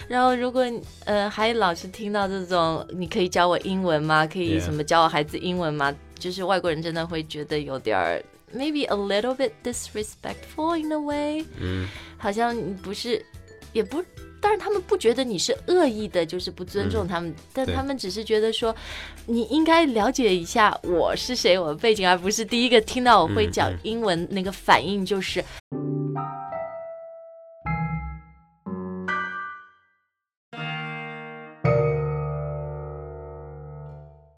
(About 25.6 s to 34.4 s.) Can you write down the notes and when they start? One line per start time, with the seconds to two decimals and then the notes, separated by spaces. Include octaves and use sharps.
25.72 D3 C4 D4 F#4 G4
26.15 F5 G5 A#5 D#6 E6
26.52 E5 F#5
27.65 C2 D#3 E3 G#5 E6 C7
28.66 F#2
29.08 D6 F#6 G6 B6
30.53 D#3 A#3
31.64 D2 A#4 D5 D#6 C#7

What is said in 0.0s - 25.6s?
然后，如果呃还老是听到这种，你可以教我英文吗？可以 Yeah. 什么教我孩子英文吗？就是外国人真的会觉得有点儿 maybe a little bit disrespectful in a way，嗯 好像你不是，也不，但是他们不觉得你是恶意的，就是不尊重他们，但他们只是觉得说，你应该了解一下我是谁，我的背景，而不是第一个听到我会讲英文那个反应就是